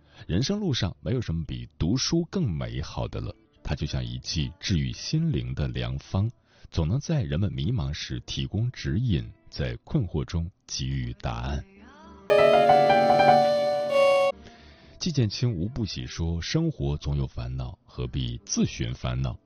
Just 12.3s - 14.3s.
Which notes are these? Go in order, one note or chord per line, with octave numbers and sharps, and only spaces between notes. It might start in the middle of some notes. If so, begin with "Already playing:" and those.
Already playing: G#4 D5 D#5
E5
F5
D5 F#5
G5
F#5
G5
F#5
C#5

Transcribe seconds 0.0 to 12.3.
人生路上，没有什么比读书更美好的了。它就像一剂治愈心灵的良方。总能在人们迷茫时提供指引，在困惑中给予答案。